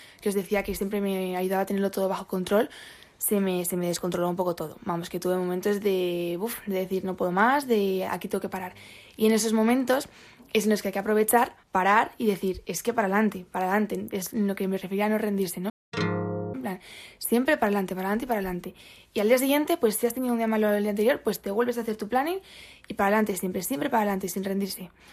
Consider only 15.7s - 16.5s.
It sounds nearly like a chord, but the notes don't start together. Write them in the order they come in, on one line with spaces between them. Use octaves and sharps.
A#3 G#2 F3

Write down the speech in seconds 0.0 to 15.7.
que os decía que siempre me ayudaba a tenerlo todo bajo control, se me, se me descontroló un poco todo. Vamos, que tuve momentos de, uf, de decir no puedo más, de aquí tengo que parar. Y en esos momentos es en los que hay que aprovechar, parar y decir, es que para adelante, para adelante, es lo que me refería a no rendirse, ¿no?